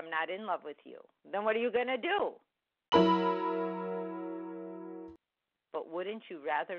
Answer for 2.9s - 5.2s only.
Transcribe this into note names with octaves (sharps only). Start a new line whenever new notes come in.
F#3 E4 A#4 B5 F#7